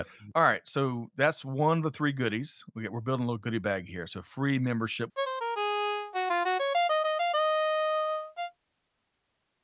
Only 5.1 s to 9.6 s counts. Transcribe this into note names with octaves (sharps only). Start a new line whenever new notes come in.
C#5
C5
A#4
G#4
F#4
F4
F#4
C#5
F5
D#5
D#5
F5
D#5
F5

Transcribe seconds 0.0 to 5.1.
All right, so that's one of the three goodies. We get, we're building a little goodie bag here. So free membership.